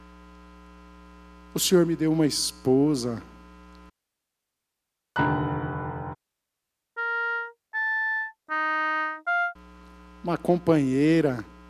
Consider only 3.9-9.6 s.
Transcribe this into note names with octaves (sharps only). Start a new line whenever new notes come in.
F1 D#2 D3 A#5 B5 F#6
A#4
A5
D#4
F5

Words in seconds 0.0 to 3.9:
O Senhor me deu uma esposa,